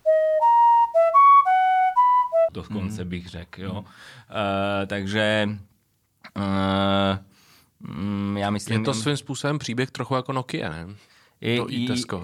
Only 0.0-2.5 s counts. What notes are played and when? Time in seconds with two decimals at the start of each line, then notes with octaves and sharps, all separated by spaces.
0.05 D#5
0.40 A#5
0.94 E5
1.13 C#6
1.45 F#5
1.95 B5
2.32 E5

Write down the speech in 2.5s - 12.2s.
dokonce mm. bych řekl. Jo? Uh, takže uh, Mm, já myslím... Je to svým způsobem příběh trochu jako Nokia, ne? Je, to i Tesco.